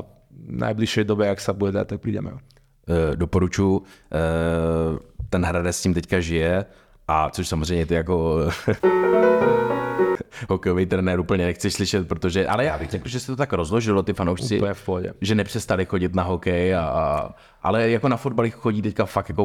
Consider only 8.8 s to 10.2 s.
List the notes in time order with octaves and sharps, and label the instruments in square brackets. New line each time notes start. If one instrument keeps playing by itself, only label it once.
[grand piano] F#3 [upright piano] A4
[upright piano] A#4
[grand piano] A3
[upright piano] B4
[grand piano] B2 [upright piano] A#4
[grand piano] C#4
F#3